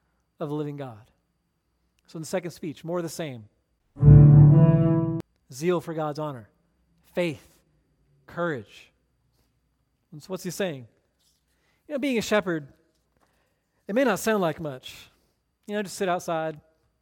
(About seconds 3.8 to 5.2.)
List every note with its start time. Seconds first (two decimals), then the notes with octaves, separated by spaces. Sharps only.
3.99 B1 A2 D3
4.49 E3